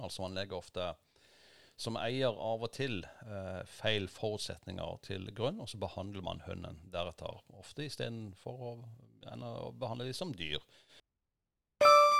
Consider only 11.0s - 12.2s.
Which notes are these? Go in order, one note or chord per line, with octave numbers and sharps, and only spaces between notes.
D5 D6 E6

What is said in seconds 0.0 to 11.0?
Altså man legger ofte som eier av og til eh, feil forutsetninger til grunn, og så behandler man hunden deretter. Ofte istedenfor å, å behandle dem som dyr.